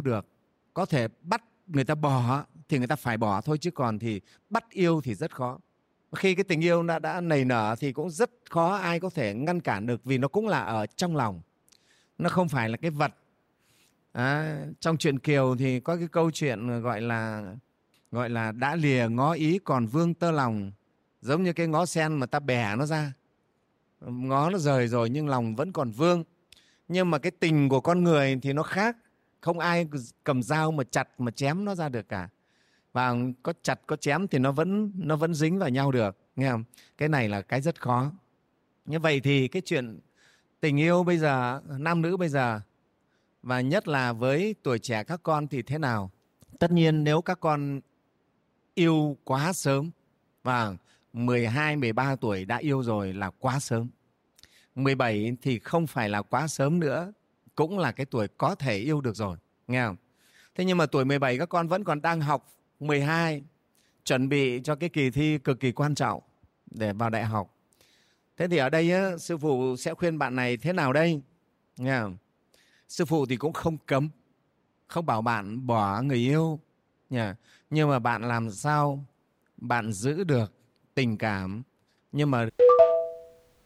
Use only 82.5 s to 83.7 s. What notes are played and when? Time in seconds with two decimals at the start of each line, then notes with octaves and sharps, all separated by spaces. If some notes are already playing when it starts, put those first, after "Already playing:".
82.59 B4
82.69 D6
82.79 E5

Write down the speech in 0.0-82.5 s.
được. Có thể bắt người ta bỏ thì người ta phải bỏ thôi chứ còn thì bắt yêu thì rất khó khi cái tình yêu đã, đã nảy nở thì cũng rất khó ai có thể ngăn cản được vì nó cũng là ở trong lòng. Nó không phải là cái vật. À, trong truyện kiều thì có cái câu chuyện gọi là gọi là đã lìa ngó ý còn vương tơ lòng. Giống như cái ngó sen mà ta bẻ nó ra. Ngó nó rời rồi nhưng lòng vẫn còn vương. Nhưng mà cái tình của con người thì nó khác. Không ai cầm dao mà chặt mà chém nó ra được cả và có chặt có chém thì nó vẫn nó vẫn dính vào nhau được nghe không cái này là cái rất khó như vậy thì cái chuyện tình yêu bây giờ nam nữ bây giờ và nhất là với tuổi trẻ các con thì thế nào tất nhiên nếu các con yêu quá sớm và 12, 13 tuổi đã yêu rồi là quá sớm. 17 thì không phải là quá sớm nữa, cũng là cái tuổi có thể yêu được rồi, nghe không? Thế nhưng mà tuổi 17 các con vẫn còn đang học 12, chuẩn bị cho cái kỳ thi cực kỳ quan trọng để vào đại học. Thế thì ở đây á, sư phụ sẽ khuyên bạn này thế nào đây? Nghe không? Sư phụ thì cũng không cấm, không bảo bạn bỏ người yêu, nha. nhưng mà bạn làm sao bạn giữ được tình cảm nhưng mà